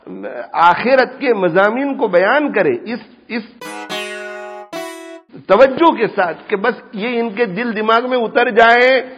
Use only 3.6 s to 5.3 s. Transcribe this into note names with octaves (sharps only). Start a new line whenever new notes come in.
G#2 B4
G#3 F#4
E4 F#4